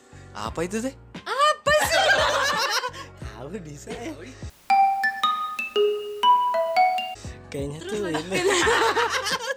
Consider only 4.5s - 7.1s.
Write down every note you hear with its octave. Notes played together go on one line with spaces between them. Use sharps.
G5
A6
D#6
E7
G#4
B5
E5
F#5
F7